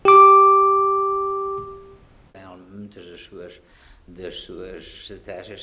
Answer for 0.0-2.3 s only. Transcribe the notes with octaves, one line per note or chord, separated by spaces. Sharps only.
G4 D6